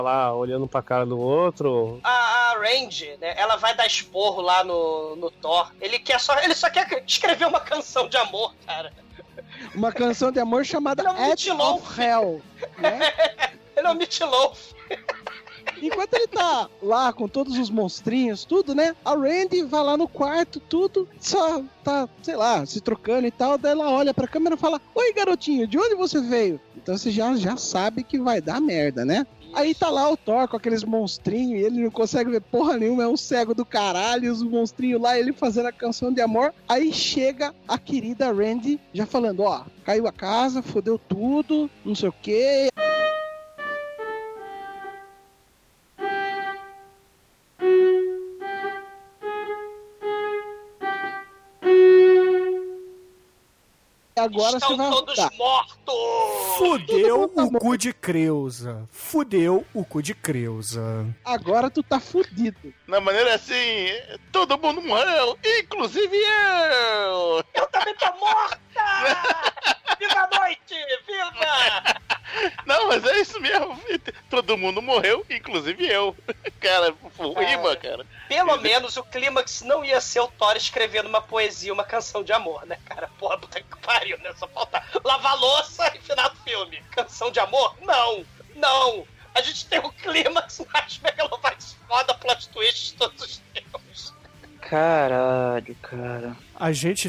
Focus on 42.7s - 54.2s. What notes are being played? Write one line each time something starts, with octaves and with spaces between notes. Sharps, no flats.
D#5
D5
A4
G4
G4
F#4
G4
G#4
G#4
G4
F#4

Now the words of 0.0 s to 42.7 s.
lá, olhando pra cara do outro. A, a Randy, né, ela vai dar esporro lá no, no Thor. Ele quer só, ele só quer escrever uma canção de amor, cara. uma canção de amor chamada é mutilão. of Hell. Né? Ele é um Meatloaf. Enquanto ele tá lá com todos os monstrinhos, tudo, né? A Randy vai lá no quarto, tudo, só tá, sei lá, se trocando e tal. Daí ela olha pra câmera e fala: Oi, garotinho, de onde você veio? Então você já, já sabe que vai dar merda, né? Aí tá lá o Thor com aqueles monstrinhos e ele não consegue ver porra nenhuma, é um cego do caralho, os monstrinhos lá, ele fazendo a canção de amor. Aí chega a querida Randy já falando: Ó, caiu a casa, fodeu tudo, não sei o que,